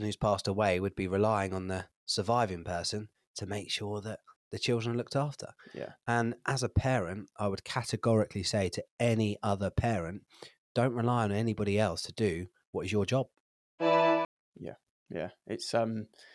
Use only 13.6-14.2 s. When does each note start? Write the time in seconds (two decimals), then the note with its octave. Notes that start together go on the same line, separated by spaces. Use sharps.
13.80 E3 E4 B4 D5 A5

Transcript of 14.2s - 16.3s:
yeah Yeah. it's um